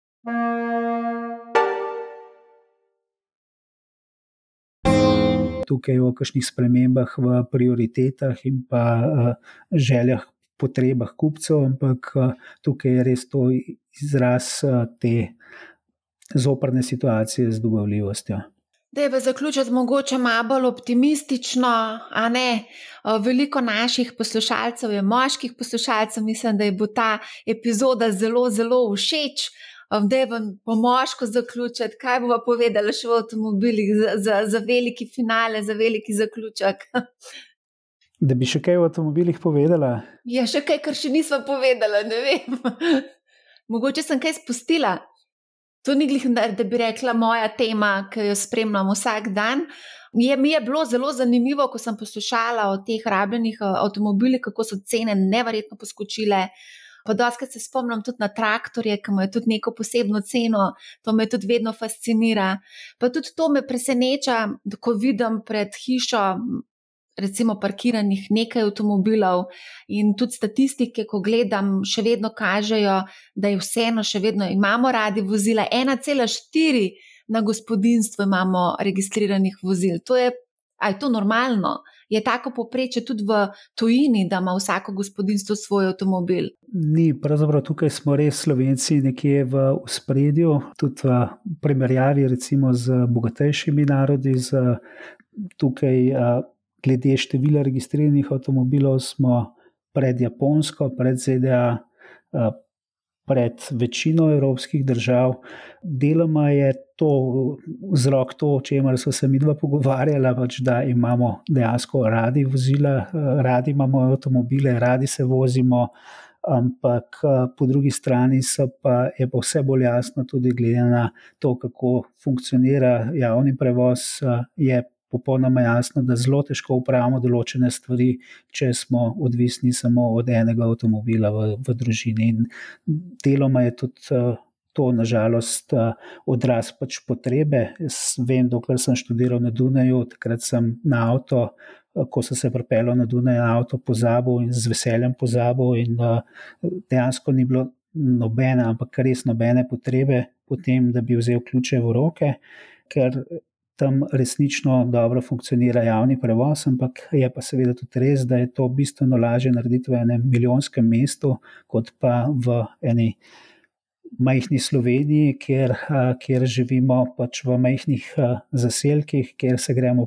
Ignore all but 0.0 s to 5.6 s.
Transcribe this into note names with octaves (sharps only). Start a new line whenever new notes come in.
A#3
G4 A#4 D5 F#5 A5
E2 G#2 C4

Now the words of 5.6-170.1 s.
tukaj o kakšnih spremembah v prioritetah in pa uh, željah, potrebah kupcev, ampak uh, tukaj je res to izraz te zoprne situacije z dobavljivostjo. Da je v zaključku mogoče malo bolj optimistično, a ne. Veliko naših poslušalcev je moških poslušalcev, mislim, da je bo ta epizoda zelo, zelo všeč da je vam pomožko zaključiti, kaj bomo povedali še v avtomobilih za, za, za veliki finale, za veliki zaključek. Da bi še kaj v avtomobilih povedala? Ja, še kaj, kar še nismo povedali, ne vem. Mogoče sem kaj spustila. To ni glih, da bi rekla moja tema, ki jo spremljam vsak dan. Je, mi je bilo zelo zanimivo, ko sem poslušala o teh rabljenih avtomobilih, kako so cene neverjetno poskočile. Pa doskrat se spomnim tudi na traktorje, ki imajo tudi neko posebno ceno, to me tudi vedno fascinira. Pa tudi to me preseneča, ko vidim pred hišo. Recimo, parkiranih nekaj avtomobilov, in tudi statistike, ko gledam, še vedno kažejo, da je vseeno, še vedno imamo radi vozila. 1,4 na gospodinstvu imamo registriranih vozil. To je, aj to normalno? je tako poprečje tudi v tujini, da ima vsako gospodinstvo svoj avtomobil? Ni, pravzaprav tukaj smo res slovenci nekje v spredju, tudi v primerjavi recimo z bogatejšimi narodi. Z tukaj, glede števila registriranih avtomobilov, smo pred Japonsko, pred ZDA. Pred večino evropskih držav, deloma je to vzrok, to, o čemer smo se mi dva pogovarjali, pač, da imamo dejansko radi vozila, radi imamo avtomobile, radi se vozimo, ampak po drugi strani pa je pa vse bolj jasno, tudi glede na to, kako funkcionira javni prevoz, je popolnoma jasno, da zelo težko upravljamo določene stvari, če smo odvisni samo od enega avtomobila v, v družini. In deloma je tudi to nažalost eh, odraz pač potrebe. Jaz vem, dokler sem študiral na Dunaju, takrat sem na avto, eh, ko sem se pripeljal na Dunaj, na avto pozabil in z veseljem pozabil, in eh, dejansko ni bilo nobene, ampak res nobene potrebe potem, da bi vzel ključe v roke, ker. Tam resnično dobro funkcionira javni prevoz, ampak je pa seveda tudi res, da je to bistveno lažje narediti v enem milijonskem mestu, kot pa v eni majhni Sloveniji, kjer, kjer živimo pač v majhnih zaselkih, kjer se gremo